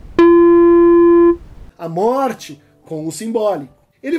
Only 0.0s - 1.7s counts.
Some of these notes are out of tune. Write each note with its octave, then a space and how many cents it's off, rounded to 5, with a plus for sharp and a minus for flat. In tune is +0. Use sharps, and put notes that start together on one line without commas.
F4 -35